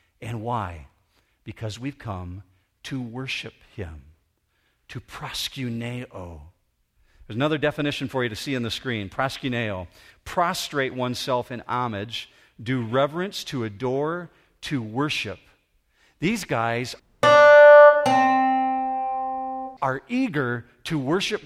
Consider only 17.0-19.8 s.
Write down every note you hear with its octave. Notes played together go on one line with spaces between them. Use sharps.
D4
C4